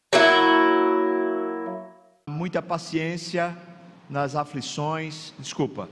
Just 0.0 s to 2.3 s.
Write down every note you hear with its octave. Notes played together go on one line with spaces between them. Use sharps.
F#3 A#3 E4